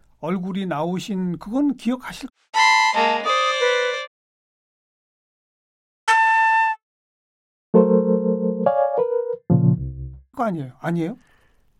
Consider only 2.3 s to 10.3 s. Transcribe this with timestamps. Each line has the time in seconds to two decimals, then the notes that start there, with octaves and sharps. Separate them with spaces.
2.54 A5 B5 C6
2.95 G#3 A#3 A5
3.25 C5 D5 D#6
3.60 B4
6.08 A5
7.74 F#3 A3 A4 A#4 C5
8.66 C#5 D5 F5 G#5
8.98 A#4 B4
9.50 A#2 C#3 F3
9.78 C2